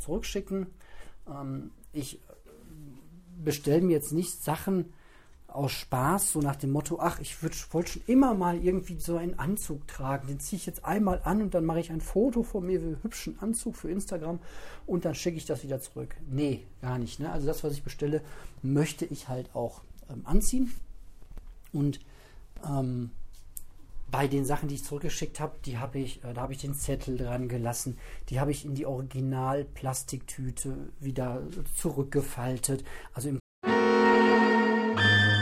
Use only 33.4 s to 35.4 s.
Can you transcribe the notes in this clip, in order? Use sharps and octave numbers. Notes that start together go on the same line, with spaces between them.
A3 C4 F#4 A#4
G#2 G6 A6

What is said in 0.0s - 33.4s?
zurückschicken. Ähm, ich bestelle mir jetzt nicht Sachen, aus Spaß, so nach dem Motto, ach, ich wollte schon immer mal irgendwie so einen Anzug tragen. Den ziehe ich jetzt einmal an und dann mache ich ein Foto von mir, wie hübschen Anzug für Instagram und dann schicke ich das wieder zurück. Nee, gar nicht. Ne? Also das, was ich bestelle, möchte ich halt auch ähm, anziehen. Und ähm, bei den Sachen, die ich zurückgeschickt habe, die habe ich, äh, da habe ich den Zettel dran gelassen, die habe ich in die Original-Plastiktüte wieder zurückgefaltet. Also im